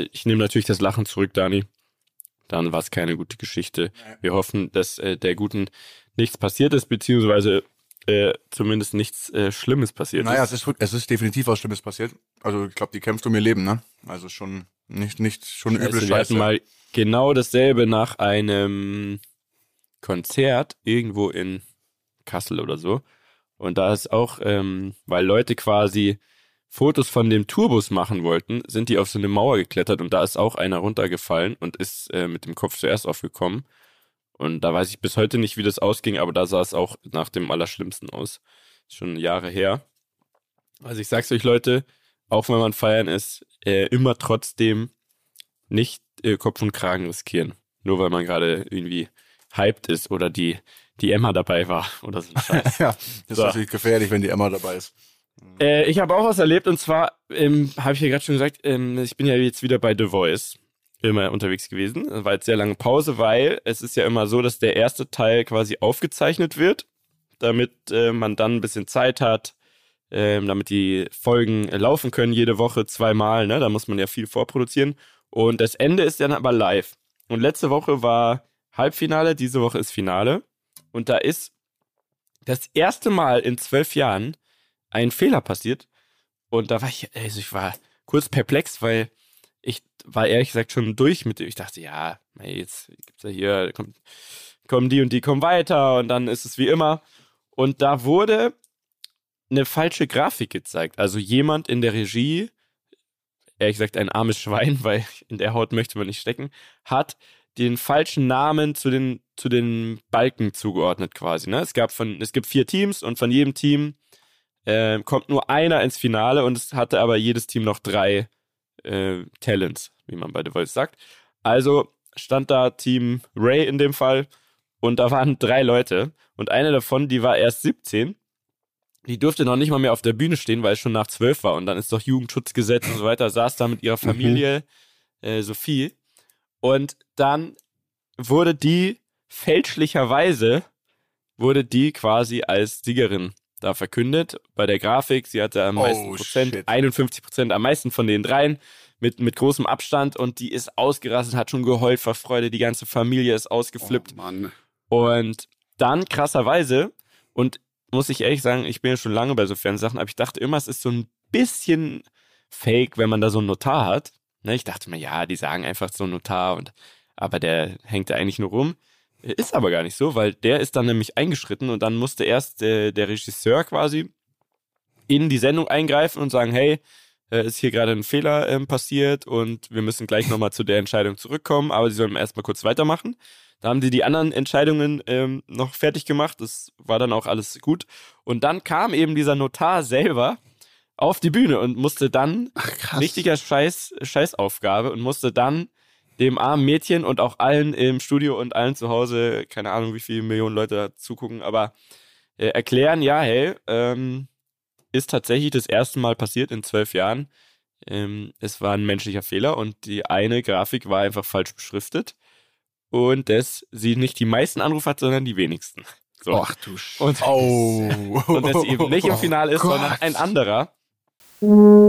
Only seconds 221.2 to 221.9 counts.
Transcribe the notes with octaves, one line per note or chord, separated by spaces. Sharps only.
G#3